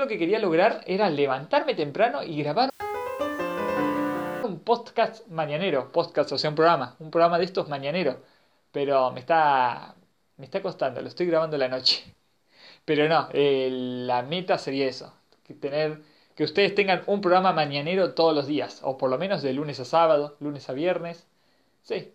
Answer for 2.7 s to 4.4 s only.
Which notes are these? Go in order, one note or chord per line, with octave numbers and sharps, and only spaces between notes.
G#4
B4
C5
D4 D5
F3 C5
G#3 B4
C5
D3 B4
D4
F3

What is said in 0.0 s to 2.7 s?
lo que quería lograr era levantarme temprano y grabar